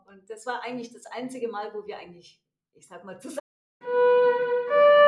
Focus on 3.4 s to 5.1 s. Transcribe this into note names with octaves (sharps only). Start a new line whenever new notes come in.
B4
D5